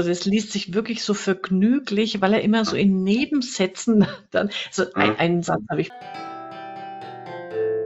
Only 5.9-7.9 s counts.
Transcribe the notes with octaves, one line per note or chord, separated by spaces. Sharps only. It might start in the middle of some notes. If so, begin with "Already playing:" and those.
Already playing: B3
G3
E4
B2
G3
G3
B2
F3
A2